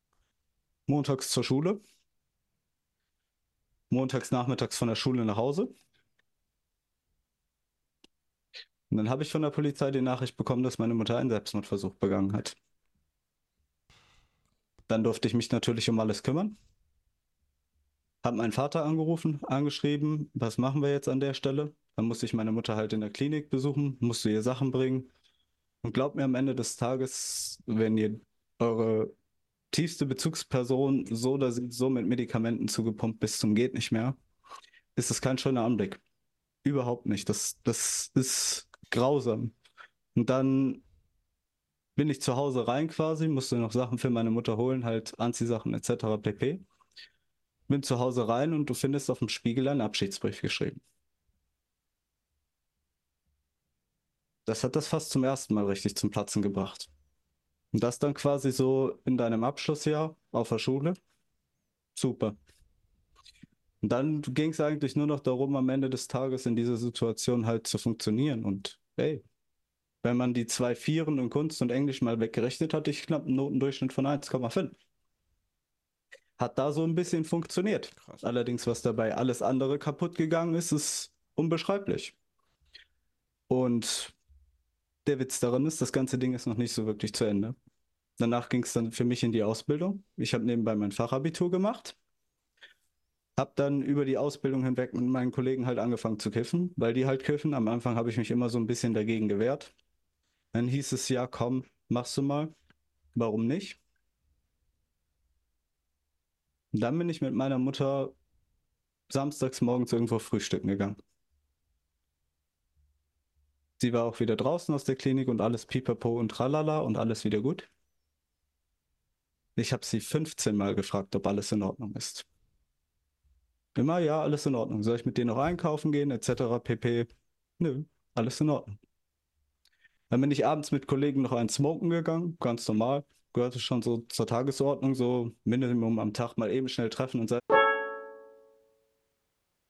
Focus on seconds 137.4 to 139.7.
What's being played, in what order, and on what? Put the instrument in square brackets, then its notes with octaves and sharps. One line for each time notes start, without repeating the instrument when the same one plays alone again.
[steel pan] A4 C#5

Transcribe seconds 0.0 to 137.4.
Montags zur Schule. Montags nachmittags von der Schule nach Hause. Und dann habe ich von der Polizei die Nachricht bekommen, dass meine Mutter einen Selbstmordversuch begangen hat. Dann durfte ich mich natürlich um alles kümmern. Hab meinen Vater angerufen, angeschrieben, was machen wir jetzt an der Stelle? Dann musste ich meine Mutter halt in der Klinik besuchen, musste ihr Sachen bringen. Und glaubt mir, am Ende des Tages, wenn ihr eure tiefste Bezugsperson so oder so mit Medikamenten zugepumpt bis zum geht nicht mehr, ist das kein schöner Anblick. Überhaupt nicht. Das, das ist grausam. Und dann bin ich zu Hause rein quasi, musste noch Sachen für meine Mutter holen, halt Anziehsachen etc. pp. Bin zu Hause rein und du findest auf dem Spiegel einen Abschiedsbrief geschrieben. Das hat das fast zum ersten Mal richtig zum Platzen gebracht. Und das dann quasi so in deinem Abschlussjahr auf der Schule. Super. Und dann ging es eigentlich nur noch darum, am Ende des Tages in dieser Situation halt zu funktionieren. Und hey, wenn man die zwei Vieren in Kunst und Englisch mal weggerechnet, hatte ich knapp einen Notendurchschnitt von 1,5. Hat da so ein bisschen funktioniert. Krass. Allerdings, was dabei alles andere kaputt gegangen ist, ist unbeschreiblich. Und der Witz daran ist, das ganze Ding ist noch nicht so wirklich zu Ende. Danach ging es dann für mich in die Ausbildung. Ich habe nebenbei mein Fachabitur gemacht. Hab dann über die Ausbildung hinweg mit meinen Kollegen halt angefangen zu kiffen, weil die halt kiffen. Am Anfang habe ich mich immer so ein bisschen dagegen gewehrt. Dann hieß es ja, komm, machst du mal. Warum nicht? Und dann bin ich mit meiner Mutter samstags morgens irgendwo frühstücken gegangen. Sie war auch wieder draußen aus der Klinik und alles pipapo und tralala und alles wieder gut. Ich habe sie 15 Mal gefragt, ob alles in Ordnung ist. Immer, ja, alles in Ordnung. Soll ich mit denen noch einkaufen gehen, etc. pp? Nö, alles in Ordnung. Dann bin ich abends mit Kollegen noch ein Smoken gegangen, ganz normal. Gehörte schon so zur Tagesordnung, so Minimum am Tag mal eben schnell treffen und sei